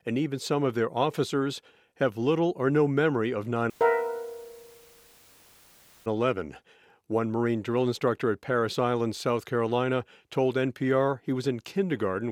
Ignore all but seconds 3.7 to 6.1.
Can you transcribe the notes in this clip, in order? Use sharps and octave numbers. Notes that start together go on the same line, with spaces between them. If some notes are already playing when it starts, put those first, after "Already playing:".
A#4 B4 E5 F#5 A#5